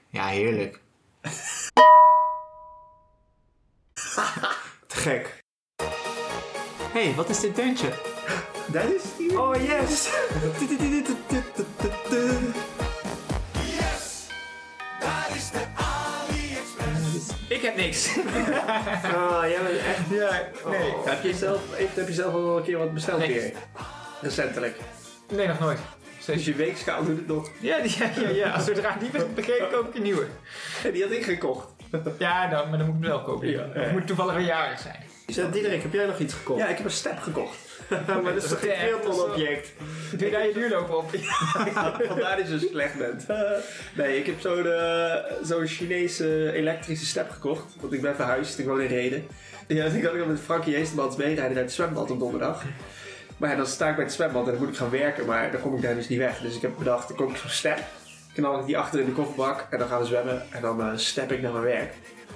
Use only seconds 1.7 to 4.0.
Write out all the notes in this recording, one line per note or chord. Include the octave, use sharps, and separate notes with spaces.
D#5 B5